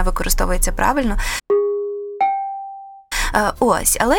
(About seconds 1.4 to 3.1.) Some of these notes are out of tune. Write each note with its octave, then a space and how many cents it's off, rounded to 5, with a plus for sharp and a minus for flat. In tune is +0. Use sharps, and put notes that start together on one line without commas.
G#4 -30
G5 +0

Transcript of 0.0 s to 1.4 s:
використовується правильно.